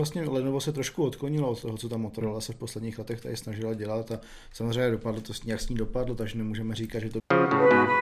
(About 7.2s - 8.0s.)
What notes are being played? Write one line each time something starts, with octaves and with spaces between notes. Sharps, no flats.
C#3 F3 F#4
A2 C#3
B4
G#2 B2
B4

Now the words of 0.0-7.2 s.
vlastně Lenovo se trošku odklonilo od toho, co ta Motorola se v posledních letech tady snažila dělat a samozřejmě dopadlo to, nějak s ní dopadlo, takže nemůžeme říkat, že to